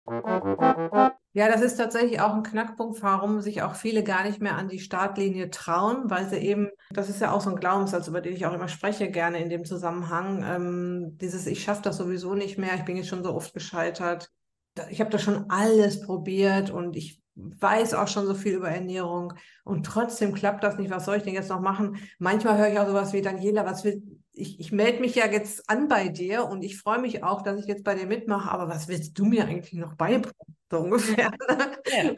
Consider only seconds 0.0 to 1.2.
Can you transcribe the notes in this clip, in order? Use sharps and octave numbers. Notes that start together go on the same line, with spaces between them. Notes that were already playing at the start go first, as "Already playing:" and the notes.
A#2
F#3 A3
G2
E3 A3 C4
E3
G#3 C4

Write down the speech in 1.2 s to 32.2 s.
Ja, das ist tatsächlich auch ein Knackpunkt, warum sich auch viele gar nicht mehr an die Startlinie trauen, weil sie eben, das ist ja auch so ein Glaubenssatz, über den ich auch immer spreche, gerne in dem Zusammenhang, ähm, dieses Ich schaffe das sowieso nicht mehr, ich bin jetzt schon so oft gescheitert. Ich habe da schon alles probiert und ich weiß auch schon so viel über Ernährung und trotzdem klappt das nicht. Was soll ich denn jetzt noch machen? Manchmal höre ich auch sowas wie Daniela, was will, ich, ich melde mich ja jetzt an bei dir und ich freue mich auch, dass ich jetzt bei dir mitmache, aber was willst du mir eigentlich noch beibringen? So ungefähr. Ja.